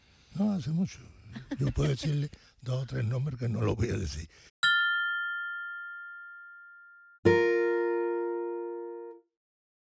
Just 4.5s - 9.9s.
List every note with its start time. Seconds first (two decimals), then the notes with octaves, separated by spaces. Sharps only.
4.63 F6 A6 G7
7.25 F4 A#4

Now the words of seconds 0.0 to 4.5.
No, hace mucho. Yo puedo decirle dos o tres nombres que no los voy a decir,